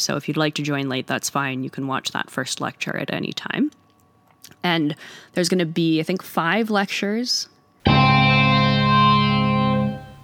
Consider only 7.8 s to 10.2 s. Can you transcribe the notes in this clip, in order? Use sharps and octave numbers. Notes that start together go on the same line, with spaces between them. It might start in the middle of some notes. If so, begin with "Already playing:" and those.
C#2 G#2 C#3 C5 G5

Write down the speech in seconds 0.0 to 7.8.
So if you'd like to join late, that's fine. You can watch that first lecture at any time. And there's going to be, I think, five lectures.